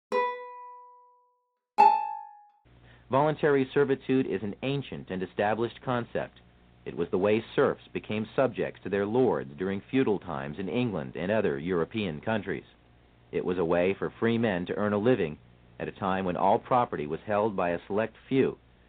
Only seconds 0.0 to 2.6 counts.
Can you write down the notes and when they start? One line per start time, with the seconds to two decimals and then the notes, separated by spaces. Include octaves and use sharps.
0.12 B4
1.78 G#5 A5